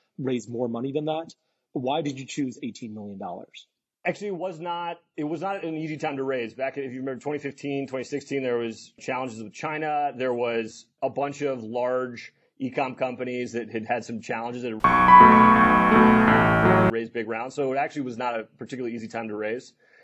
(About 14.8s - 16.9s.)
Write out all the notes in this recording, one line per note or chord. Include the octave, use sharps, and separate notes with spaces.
B1 C#6
B5
B2 A3
C#6
B1
B2 A3
A1
A2 F#3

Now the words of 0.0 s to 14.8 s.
raise more money than that. Why did you choose $18 million? Actually, it was not, it was not an easy time to raise. Back if you remember 2015, 2016, there was challenges with China. There was a bunch of large ecom companies that had had some challenges that had